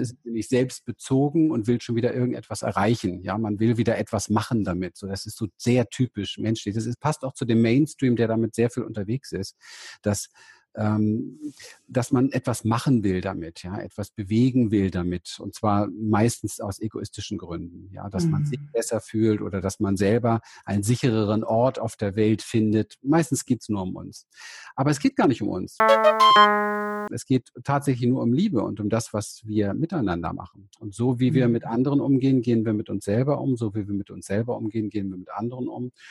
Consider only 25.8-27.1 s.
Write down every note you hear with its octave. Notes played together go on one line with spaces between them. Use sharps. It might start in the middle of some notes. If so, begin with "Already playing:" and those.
Already playing: A3
C#5
D#5
C6
G#3